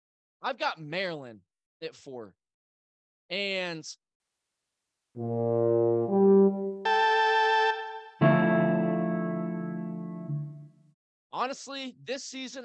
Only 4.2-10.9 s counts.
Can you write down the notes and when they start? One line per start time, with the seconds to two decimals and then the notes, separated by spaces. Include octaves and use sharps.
5.18 A#2
6.08 G3
6.85 A4 G5 A5
8.21 D3 F3 A3 E4